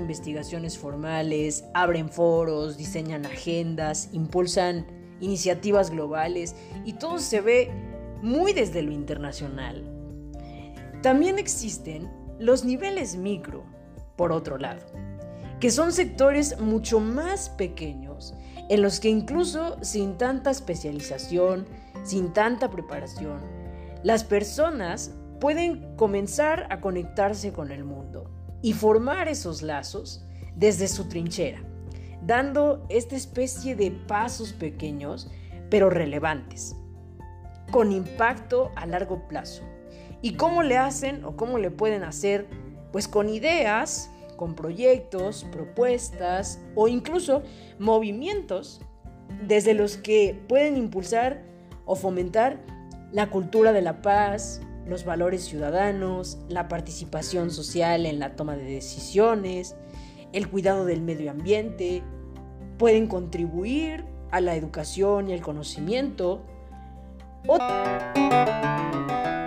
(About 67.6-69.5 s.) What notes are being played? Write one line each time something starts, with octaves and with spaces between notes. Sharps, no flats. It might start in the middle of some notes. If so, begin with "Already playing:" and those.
Already playing: B3
G3
B2
B2
G3 C#4
D3 B3
D3 A3
D3
E3
C#3
G3 B3
E3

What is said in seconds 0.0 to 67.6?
investigaciones formales, abren foros, diseñan agendas, impulsan iniciativas globales y todo se ve muy desde lo internacional. También existen los niveles micro, por otro lado, que son sectores mucho más pequeños en los que incluso sin tanta especialización, sin tanta preparación, las personas pueden comenzar a conectarse con el mundo y formar esos lazos desde su trinchera, dando esta especie de pasos pequeños pero relevantes, con impacto a largo plazo. ¿Y cómo le hacen o cómo le pueden hacer? Pues con ideas, con proyectos, propuestas o incluso movimientos desde los que pueden impulsar o fomentar la cultura de la paz, los valores ciudadanos, la participación social en la toma de decisiones, el cuidado del medio ambiente, pueden contribuir a la educación y el conocimiento, o